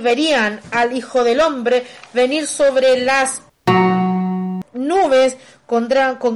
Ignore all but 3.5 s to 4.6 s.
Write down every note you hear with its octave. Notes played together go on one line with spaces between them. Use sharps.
F#3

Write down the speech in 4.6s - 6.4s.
nubes con gran, con